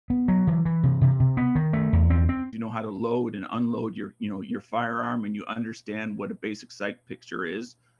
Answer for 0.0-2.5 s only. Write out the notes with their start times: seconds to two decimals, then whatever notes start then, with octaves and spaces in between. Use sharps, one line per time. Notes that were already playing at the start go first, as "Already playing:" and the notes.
0.10 B3
0.28 F#3
0.47 E3
0.65 E3
0.83 C3
1.01 C3
1.20 C3
1.37 B3
1.55 D#3
1.73 A3
1.93 E2
2.10 C4
2.29 C4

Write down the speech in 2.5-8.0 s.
you know how to load and unload your, you know, your firearm and you understand what a basic sight picture is,